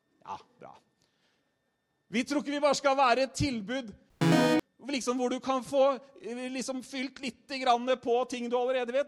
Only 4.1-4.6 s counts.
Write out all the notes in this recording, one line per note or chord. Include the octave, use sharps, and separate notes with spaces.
C#3 E3
B3 D#4